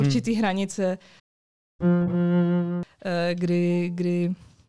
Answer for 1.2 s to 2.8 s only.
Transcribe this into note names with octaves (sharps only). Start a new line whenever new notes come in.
F3
F3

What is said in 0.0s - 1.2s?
určitý hranice,